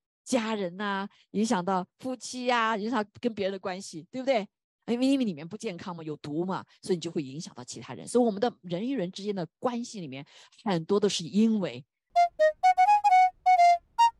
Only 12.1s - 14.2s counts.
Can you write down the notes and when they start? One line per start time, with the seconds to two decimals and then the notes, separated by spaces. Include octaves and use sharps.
12.16 F5
12.40 D#5
12.64 F#5
12.78 F#5
12.87 G#5
13.04 G#5
13.10 F#5
13.46 F#5
13.57 F5
13.99 A#5